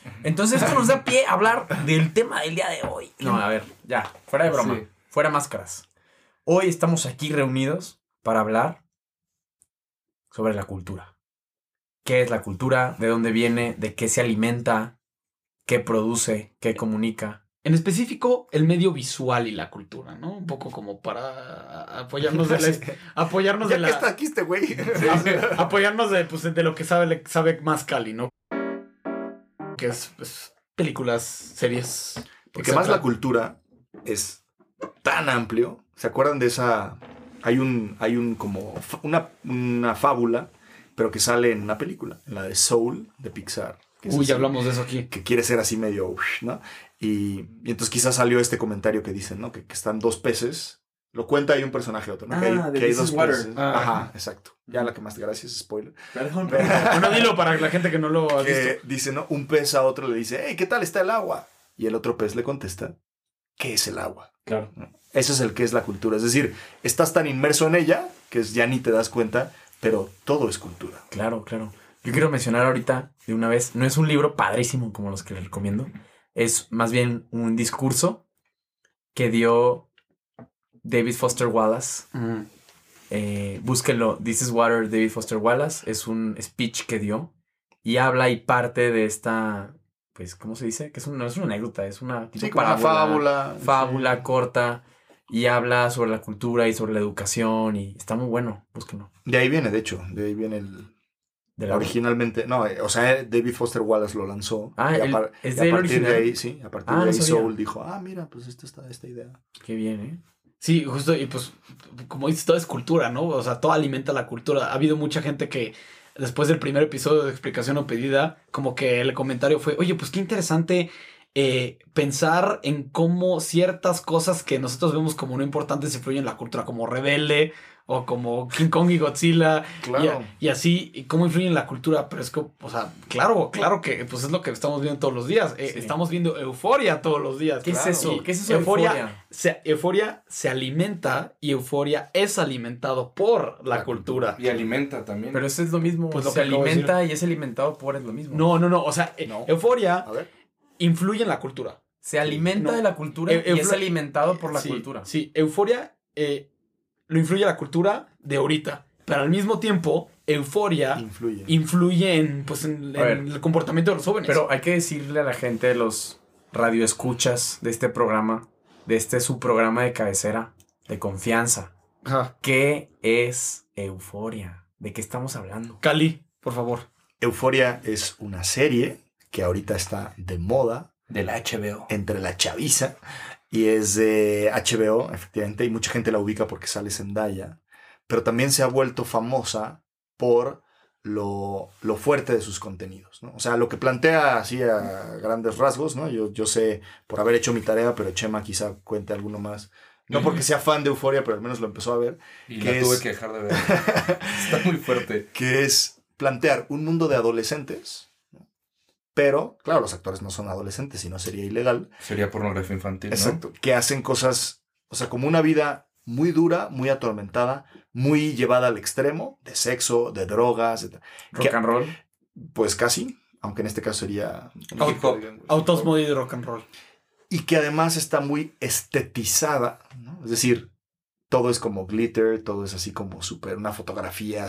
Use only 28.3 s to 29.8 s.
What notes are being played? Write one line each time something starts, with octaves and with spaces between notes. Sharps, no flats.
G3 A#3 C#4 E4
G3 A#3 C#4 E4
D#3 G3